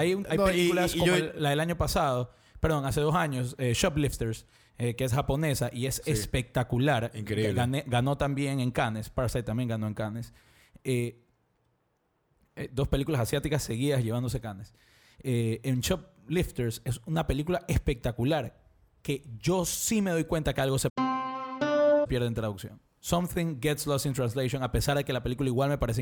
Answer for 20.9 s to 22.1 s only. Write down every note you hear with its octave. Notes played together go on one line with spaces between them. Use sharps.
C4
D4